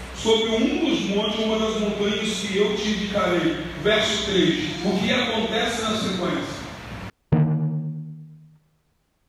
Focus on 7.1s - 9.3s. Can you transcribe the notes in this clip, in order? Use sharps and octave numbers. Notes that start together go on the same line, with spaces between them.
D3 D#3 A#3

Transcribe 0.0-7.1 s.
sobre um dos montes, uma das montanhas que eu te indicarei. Verso 3. O que acontece na sequência?